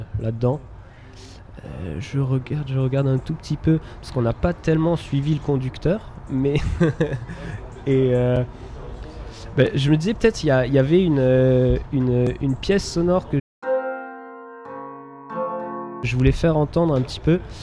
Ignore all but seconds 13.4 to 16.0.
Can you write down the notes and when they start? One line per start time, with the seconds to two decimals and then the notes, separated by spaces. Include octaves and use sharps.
13.62 C4 A#4 C5 F5
14.65 C#3
15.30 F3 A3
15.60 C#3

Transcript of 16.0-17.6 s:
je voulais faire entendre un petit peu